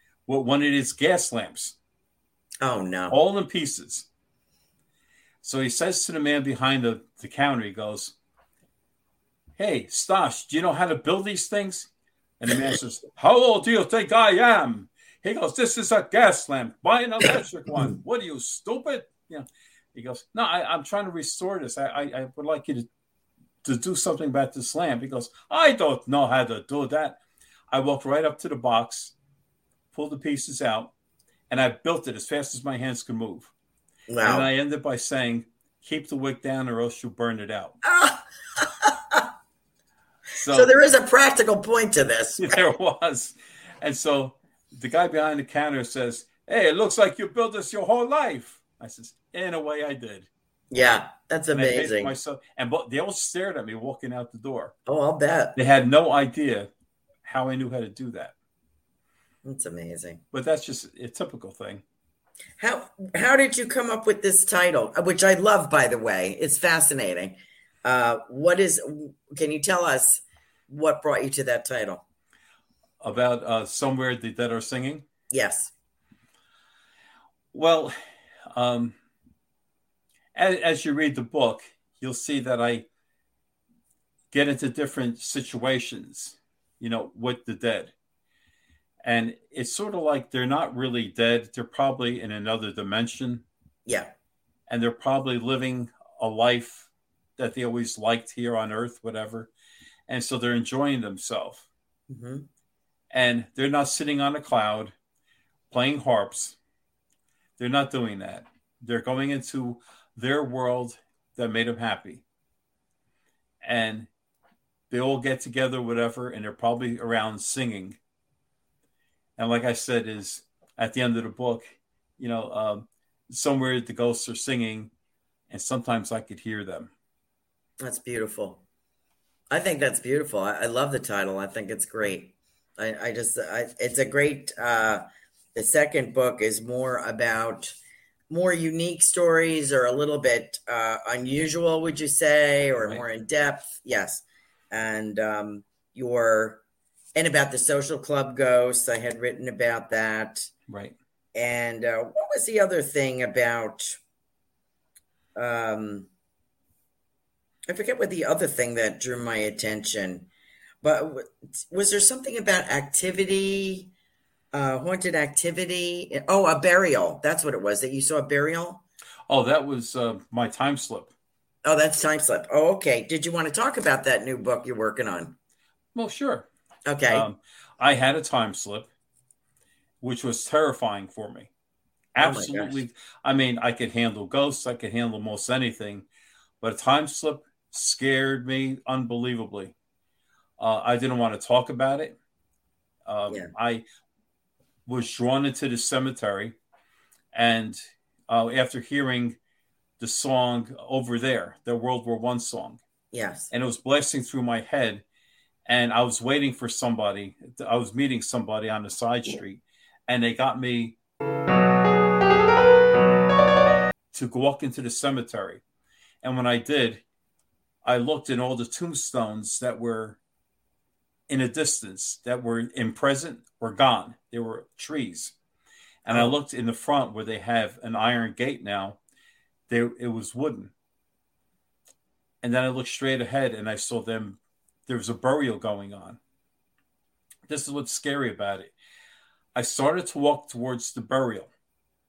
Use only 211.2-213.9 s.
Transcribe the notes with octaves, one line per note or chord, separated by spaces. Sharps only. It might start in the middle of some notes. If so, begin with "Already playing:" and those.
Already playing: C#3 E3 A4
B2 F#3
G#4
G4
G#4
A4
A#4
B4
B2 F#3
C#5
D5
C#5
D5
D#5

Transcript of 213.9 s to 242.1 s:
to walk into the cemetery. And when i did i looked in all the tombstones that were in a distance that were in present were gone. They were trees. And i looked in the front where they have an iron gate now. There it was wooden. And then i looked straight ahead and i saw them there was a burial going on this is what's scary about it. I started to walk towards the burial.